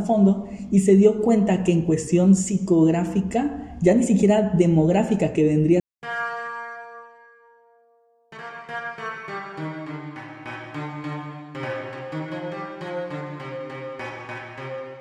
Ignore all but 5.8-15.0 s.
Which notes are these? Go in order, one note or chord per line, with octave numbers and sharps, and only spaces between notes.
A#3
A3
A#3
A#3
A3
G3
D#3
D3
A#2
A#2
D3
D3
C3
A#2
C3
D#3
F3
G3
F3
D3
C3
C3
A#2
A#2
C3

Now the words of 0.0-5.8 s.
fondo y se dio cuenta que en cuestión psicográfica, ya ni siquiera demográfica que vendría